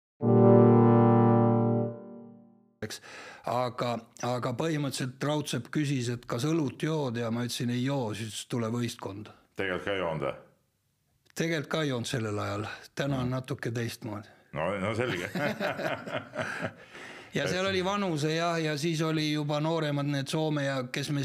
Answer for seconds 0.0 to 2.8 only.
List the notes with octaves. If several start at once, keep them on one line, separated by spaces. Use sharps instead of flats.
A#2 D3 G3